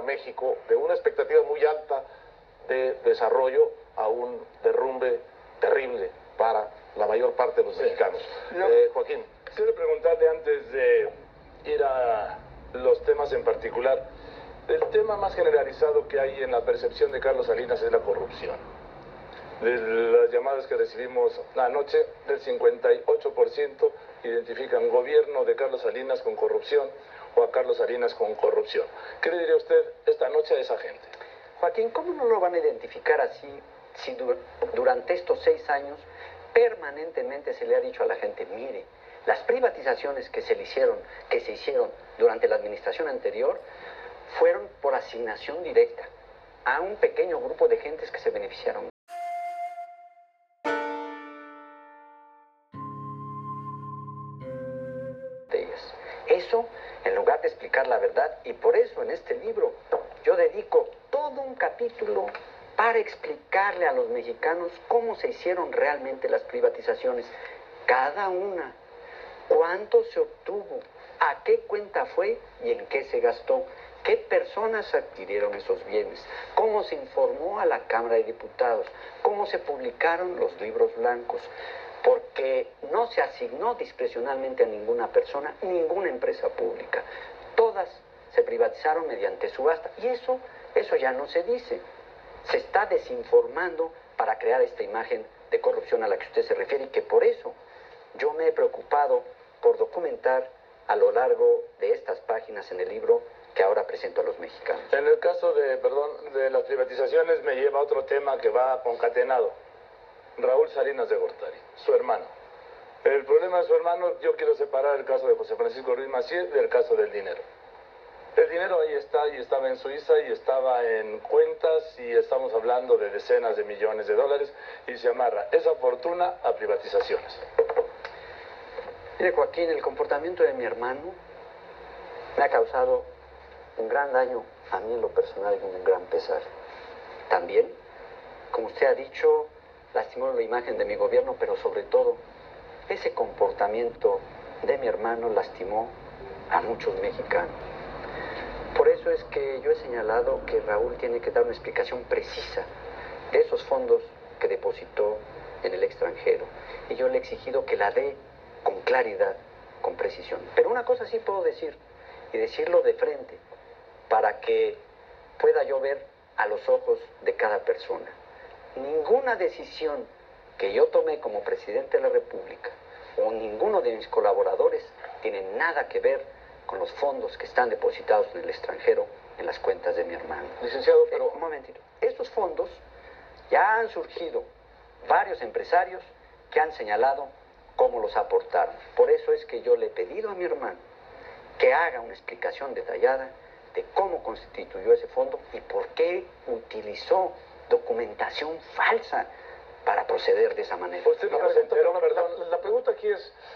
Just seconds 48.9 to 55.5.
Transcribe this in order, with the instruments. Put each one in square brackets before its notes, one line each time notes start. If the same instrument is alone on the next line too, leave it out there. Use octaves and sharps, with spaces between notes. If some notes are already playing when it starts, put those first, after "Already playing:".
[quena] F5
[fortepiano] D4 A4 A#4 E5 F#6
[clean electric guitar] G#2 C#3 [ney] C6
[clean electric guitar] E2 C3 [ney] C5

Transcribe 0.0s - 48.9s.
México de una expectativa muy alta de desarrollo a un derrumbe terrible para la mayor parte de los Sí. mexicanos. Eh, Joaquín, Quisiera preguntarle antes de ir a los temas en particular, el tema más generalizado que hay en la percepción de Carlos Salinas es la corrupción. De las llamadas que recibimos anoche, del 58% identifican gobierno de Carlos Salinas con corrupción o a Carlos Salinas con corrupción. ¿Qué le diría usted esta noche a esa gente? Joaquín, ¿cómo no lo van a identificar así si du- durante estos seis años permanentemente se le ha dicho a la gente, mire, las privatizaciones que se le hicieron, que se hicieron durante la administración anterior, fueron por asignación directa a un pequeño grupo de gentes que se beneficiaron